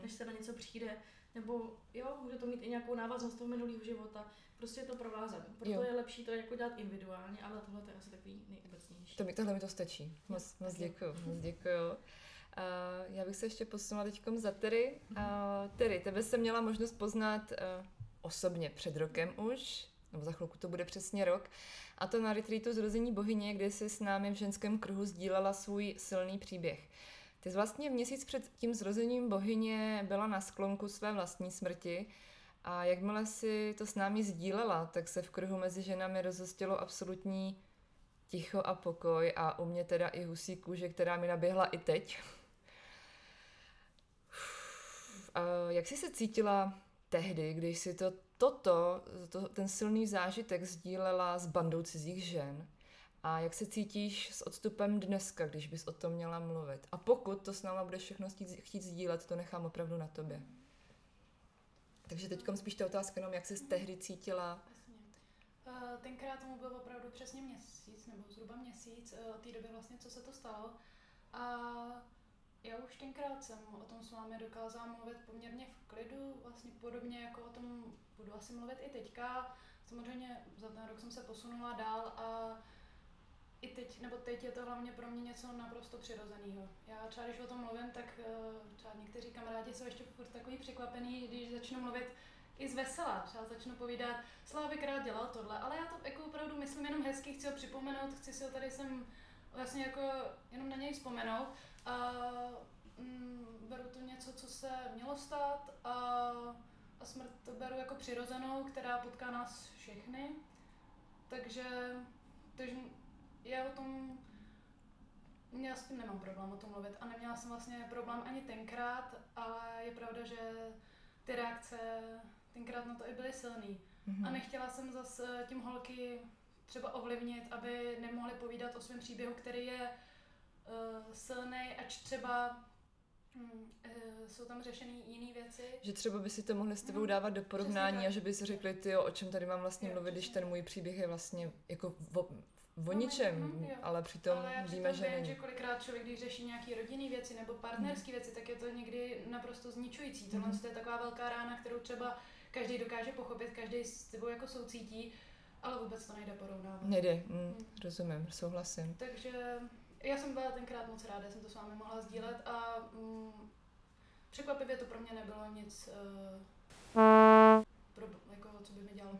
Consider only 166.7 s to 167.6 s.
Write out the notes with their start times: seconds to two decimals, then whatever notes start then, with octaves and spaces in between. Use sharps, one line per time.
166.97 A3